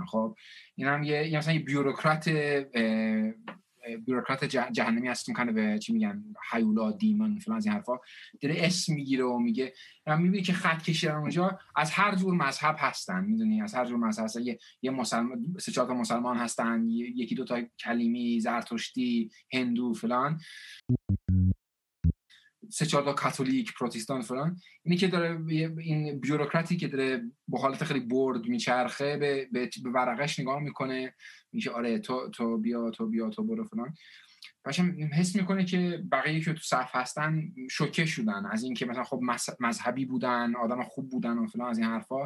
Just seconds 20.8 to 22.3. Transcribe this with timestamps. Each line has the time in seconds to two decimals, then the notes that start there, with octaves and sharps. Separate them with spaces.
20.89 B2
21.09 G2
21.29 F#2
22.04 E2